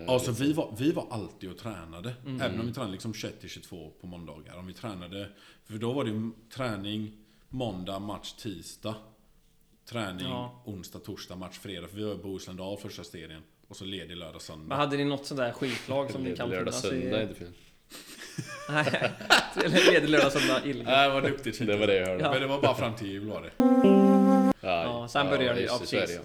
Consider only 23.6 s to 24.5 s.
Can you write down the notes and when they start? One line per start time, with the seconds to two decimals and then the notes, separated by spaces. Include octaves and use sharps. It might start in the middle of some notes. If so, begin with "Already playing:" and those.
Already playing: B3 C4
23.84 G3